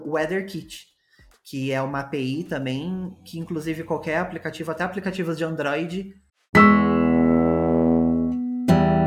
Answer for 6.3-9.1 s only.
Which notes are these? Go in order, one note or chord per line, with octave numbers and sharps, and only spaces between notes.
E2 G#3 B3 C#6 E6 B6
E2 E3 G3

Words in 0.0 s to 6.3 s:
o Weather Kit, que é uma API também, que inclusive qualquer aplicativo, até aplicativos de Android,